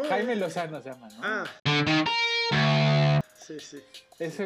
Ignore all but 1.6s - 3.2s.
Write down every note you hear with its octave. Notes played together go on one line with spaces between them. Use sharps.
D3
D#3
A#4
D2